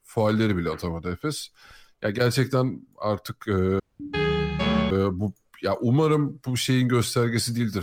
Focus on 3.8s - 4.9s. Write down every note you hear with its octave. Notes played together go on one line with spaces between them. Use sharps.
D4
D2 D#3 F#3 G#4
B1 G3 A3 C#5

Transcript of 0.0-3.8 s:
Faalleri bile atamadı Efes. Ya gerçekten artık e,